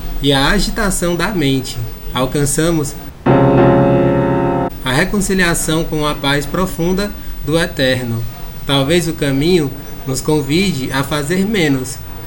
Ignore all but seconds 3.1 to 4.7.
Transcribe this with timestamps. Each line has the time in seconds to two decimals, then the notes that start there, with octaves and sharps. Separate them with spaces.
3.26 C#2 C3 F3 G#3 C#4
3.57 C#2 C3 F3 G#3 C#4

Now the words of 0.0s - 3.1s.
e a agitação da mente. Alcançamos